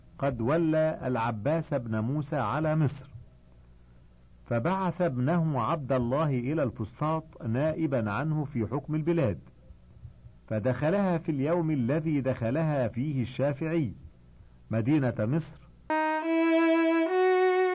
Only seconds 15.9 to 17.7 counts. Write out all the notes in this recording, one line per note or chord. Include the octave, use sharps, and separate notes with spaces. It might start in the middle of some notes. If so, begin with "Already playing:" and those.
Already playing: D#4
E4
F#4